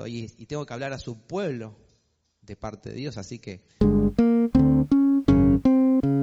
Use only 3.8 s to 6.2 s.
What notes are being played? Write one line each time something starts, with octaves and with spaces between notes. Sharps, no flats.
G1 G2 D3 G#3
A#3
D2 D3 C4
C#4
G#1 F#2 C#3 C#4
C4
C#3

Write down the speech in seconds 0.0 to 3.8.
Y, y tengo que hablar a su pueblo de parte de Dios, así que